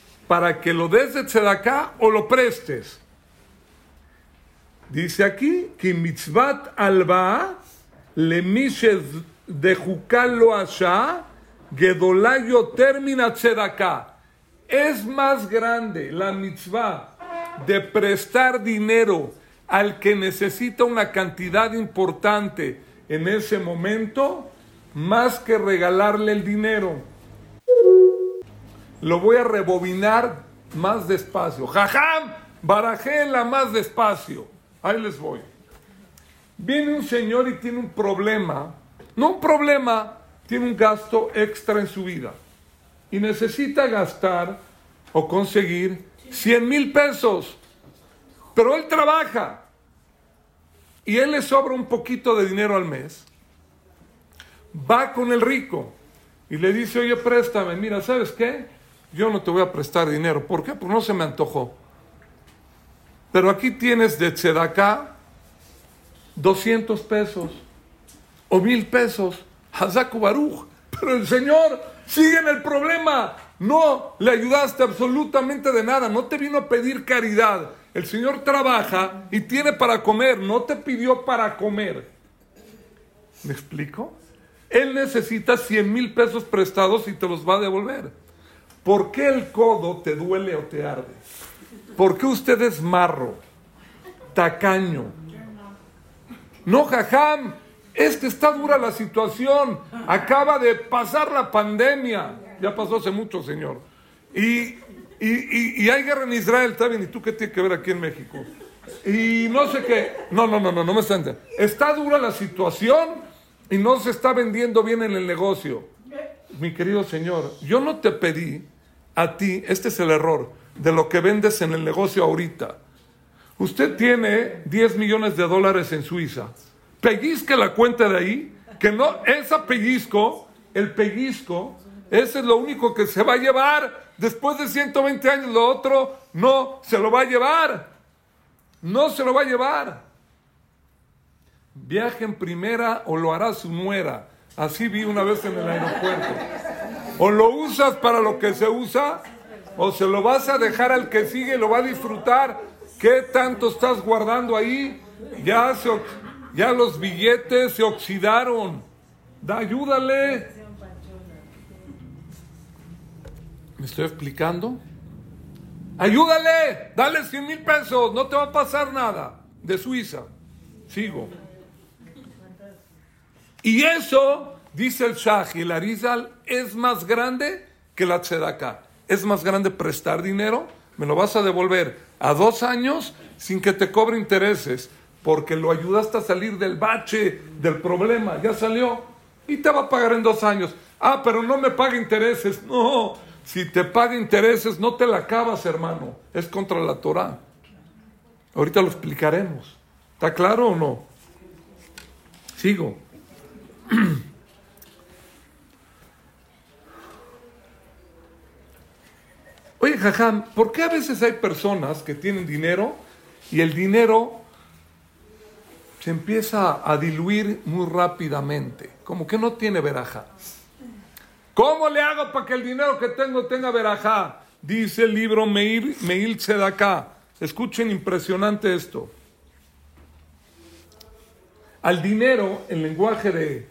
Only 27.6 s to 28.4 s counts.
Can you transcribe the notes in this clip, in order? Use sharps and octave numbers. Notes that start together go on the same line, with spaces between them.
B4
A#4
F#4